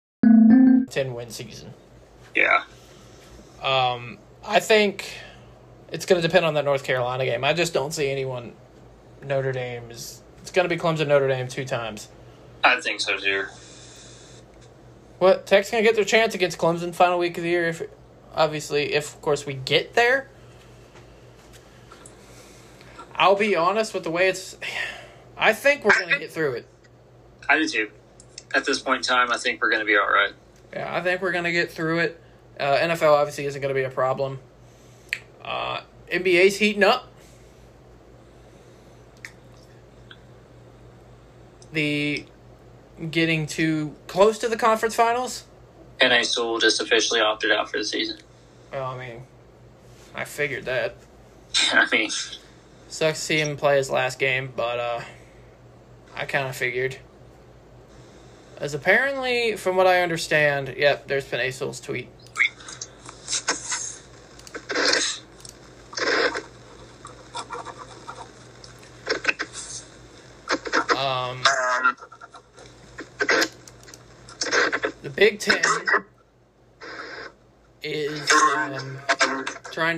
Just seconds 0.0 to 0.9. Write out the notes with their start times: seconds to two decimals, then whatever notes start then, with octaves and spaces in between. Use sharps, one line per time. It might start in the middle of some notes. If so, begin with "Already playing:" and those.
0.23 A3 B3
0.50 A#3 C4
0.67 A#3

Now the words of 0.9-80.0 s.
ten win season. Yeah. Um, I think it's going to depend on that North Carolina game. I just don't see anyone. Notre Dame is. It's going to be Clemson Notre Dame two times. I think so too. What Tech's going to get their chance against Clemson final week of the year? If obviously, if of course we get there. I'll be honest with the way it's. I think we're going to get through it. I do too. At this point in time, I think we're going to be all right. Yeah, I think we're gonna get through it. Uh, NFL obviously isn't gonna be a problem. Uh, NBA's heating up. The getting too close to the conference finals. NA Sewell just officially opted out for the season. Well, I mean, I figured that. I mean, Sucks to see him play his last game, but uh, I kind of figured. As apparently, from what I understand, yep, there's been Asol's tweet. Um, the Big Ten is um, trying